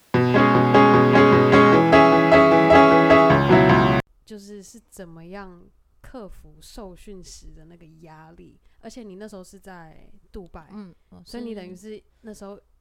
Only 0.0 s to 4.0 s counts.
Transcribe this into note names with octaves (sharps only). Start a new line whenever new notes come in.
B2
G#3 C#4 G#4
B2
G#3 C#4 G#4
B2
G#3 C#4 G#4
B2
G#3 C#4 G#4
E3
C#4 G#4 E5
E3
C#4 G#4 E5
E3
C#4 G#4 E5
E3
C#4 G#4 E5
C#2
B2 F#3 E4
C#2